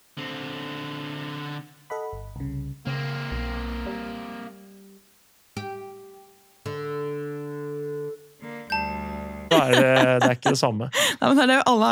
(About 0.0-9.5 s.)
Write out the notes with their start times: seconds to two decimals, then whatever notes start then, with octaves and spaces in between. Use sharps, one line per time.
0.17 D3 C4
1.90 A4 D#5 F#5 B5
2.12 G1
2.36 C2 C#3
2.87 C#3 A#3 C4
3.31 B1
3.86 G3
5.57 G4
6.66 D3
8.41 D3 A#3
8.70 D2 G3 A5 G6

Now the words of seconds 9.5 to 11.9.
være, det er ikke det samme. Nei, men det er det, alle